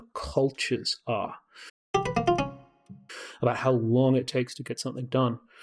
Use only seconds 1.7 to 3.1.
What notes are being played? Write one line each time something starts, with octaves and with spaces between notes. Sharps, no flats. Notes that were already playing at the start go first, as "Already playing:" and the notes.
G4
B4
A#3
F4
C#4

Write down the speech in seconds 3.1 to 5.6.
about how long it takes to get something done,